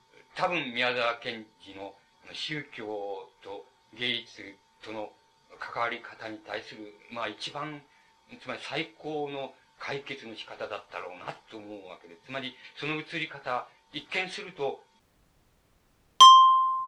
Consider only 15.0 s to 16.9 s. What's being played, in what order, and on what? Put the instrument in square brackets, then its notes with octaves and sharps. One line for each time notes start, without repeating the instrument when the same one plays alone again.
[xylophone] C6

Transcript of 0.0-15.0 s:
多分宮沢賢治の宗教と芸術との関わり方に対する、まあ一番、つまり最高の解決の仕方だったろうなと思うわけで。つまり、その映り方、一見すると